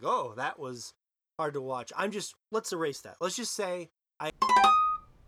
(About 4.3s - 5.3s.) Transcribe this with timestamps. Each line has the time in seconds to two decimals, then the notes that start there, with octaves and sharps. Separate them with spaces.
4.42 C6
4.49 B5
4.56 G5
4.64 D#6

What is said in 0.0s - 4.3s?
oh, that was hard to watch. I'm just let's erase that. Let's just say I